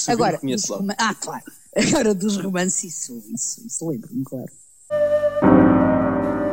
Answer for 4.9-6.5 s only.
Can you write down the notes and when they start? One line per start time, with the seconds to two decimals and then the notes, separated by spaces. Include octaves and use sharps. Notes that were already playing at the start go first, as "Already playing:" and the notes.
Already playing: G1 D5
5.42 A1 G2 F#3 C4 D#4 C5 D5
5.61 D5
5.81 D#5
6.02 D5
6.21 D5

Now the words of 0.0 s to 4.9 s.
Agora, ah, claro. Agora dos romances, isso, isso, isso lembro-me, claro